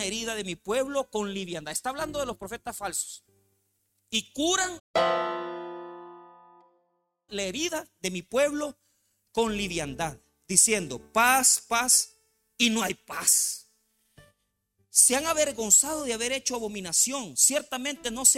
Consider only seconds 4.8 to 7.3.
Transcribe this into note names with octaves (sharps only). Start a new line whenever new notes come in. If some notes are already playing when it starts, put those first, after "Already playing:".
F3 B3 E5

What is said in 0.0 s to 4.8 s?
herida de mi pueblo con liviandad. Está hablando de los profetas falsos. Y curan